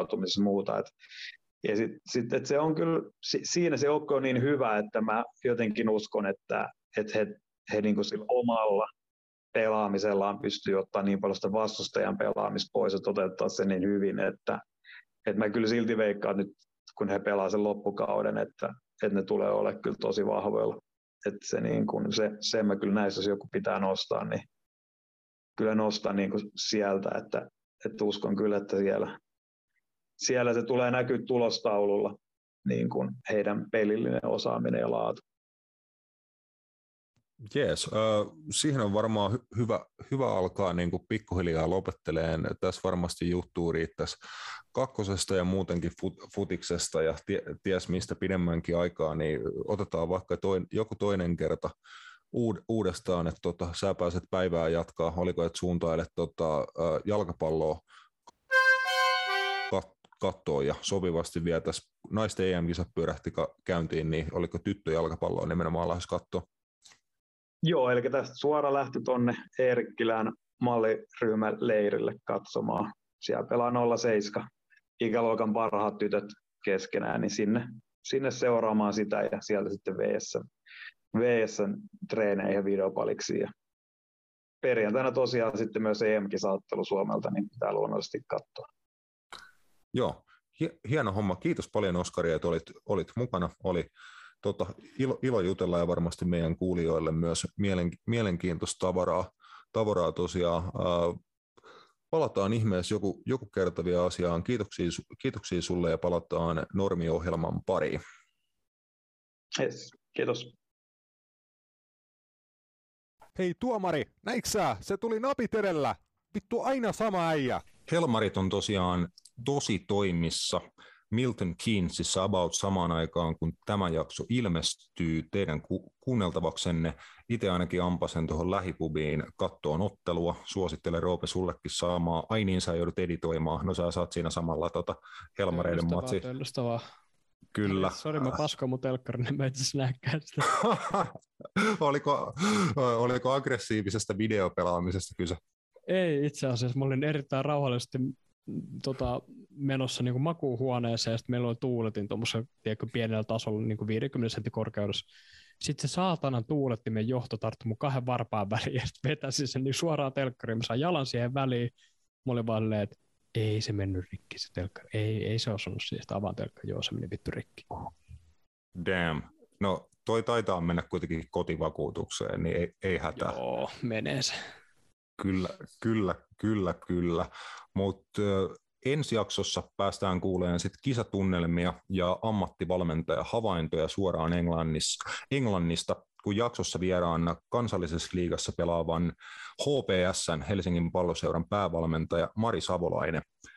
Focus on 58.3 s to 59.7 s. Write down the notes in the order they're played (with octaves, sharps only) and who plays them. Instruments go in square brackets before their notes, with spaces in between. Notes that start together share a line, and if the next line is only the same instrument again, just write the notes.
[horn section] C5 [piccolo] G6
[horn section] C5 [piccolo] F#5
[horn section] G4